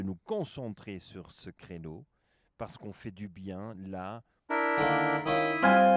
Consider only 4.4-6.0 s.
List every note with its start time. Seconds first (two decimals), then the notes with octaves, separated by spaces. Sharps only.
4.50 D4 E4 A#4
4.78 D3 D#3 A#3
5.26 D#3 C#4 E4 F4 D#6
5.63 G3 C4 F4 G#5